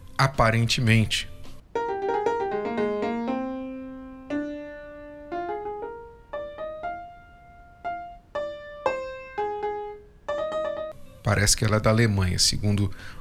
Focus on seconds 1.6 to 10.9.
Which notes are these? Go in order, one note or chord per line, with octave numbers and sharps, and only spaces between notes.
A#4
G4
G4
A#4
G#4
A#4
G4
G#3
A#3
G#3
A#3
C4
D4
F4
G#4
G#4
A#4
D5
D#5
F5
F5
D5
C5
G#4
G#4
D5
D#5
D#5
D5
D#5